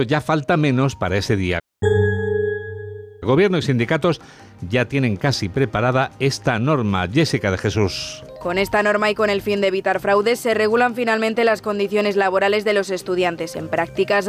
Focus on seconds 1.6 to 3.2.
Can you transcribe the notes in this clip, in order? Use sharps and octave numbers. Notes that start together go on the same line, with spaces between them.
G2 G#4 A4 G#6